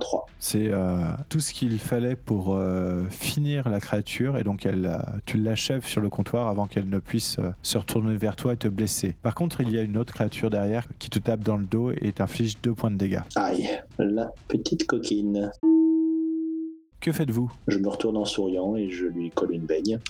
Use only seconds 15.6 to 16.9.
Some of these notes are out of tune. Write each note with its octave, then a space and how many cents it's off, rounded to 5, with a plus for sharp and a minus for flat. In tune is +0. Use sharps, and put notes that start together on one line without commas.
E4 -40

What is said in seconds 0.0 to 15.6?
3. C'est euh, tout ce qu'il fallait pour euh, finir la créature et donc elle, euh, tu l'achèves sur le comptoir avant qu'elle ne puisse euh, se retourner vers toi et te blesser. Par contre, il y a une autre créature derrière qui te tape dans le dos et t'inflige 2 points de dégâts. Aïe, la petite coquine.